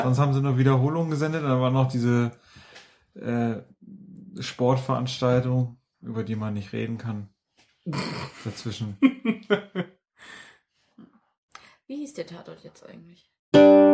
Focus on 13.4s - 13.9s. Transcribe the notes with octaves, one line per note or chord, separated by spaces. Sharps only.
G3 D4